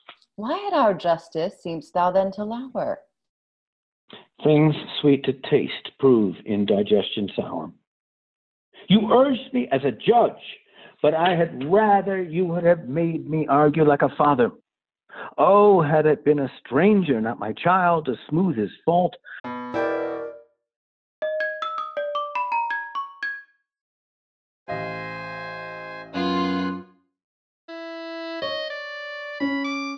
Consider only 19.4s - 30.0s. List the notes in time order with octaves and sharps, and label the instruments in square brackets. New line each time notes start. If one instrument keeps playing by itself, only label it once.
[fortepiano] B2
[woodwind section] E2 B2 [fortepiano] E4 G5 [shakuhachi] A#4 [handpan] D5
[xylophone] D#5
G#6
E6
D#6
D5
D6
B5
A#5
G#6
C#6
G#6
[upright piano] A1 D#5 F5 [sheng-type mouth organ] C5 G#5
[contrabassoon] F#2 [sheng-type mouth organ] B3 G#5 F#6 [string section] F4
[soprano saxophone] E4
[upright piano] C#5 [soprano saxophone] D#5
[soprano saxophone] D5
[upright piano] C#4 [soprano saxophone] B5
[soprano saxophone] D6